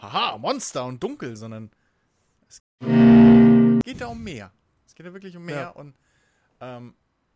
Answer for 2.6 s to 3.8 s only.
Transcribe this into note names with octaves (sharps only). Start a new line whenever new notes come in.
C3 D#3 A#3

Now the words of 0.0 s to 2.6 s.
haha, Monster und dunkel, sondern es